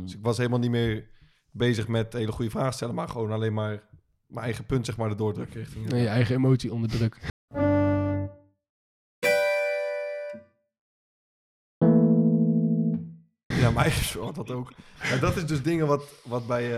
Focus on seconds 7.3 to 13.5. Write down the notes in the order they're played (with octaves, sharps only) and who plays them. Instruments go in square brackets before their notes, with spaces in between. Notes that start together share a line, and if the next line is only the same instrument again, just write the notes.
[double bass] G1 D4
[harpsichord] B4 D5 G5
[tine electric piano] E3 A3 A#3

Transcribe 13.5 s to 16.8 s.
Ja, mijn eigen soort, dat ook. Ja, dat is dus dingen wat, wat bij...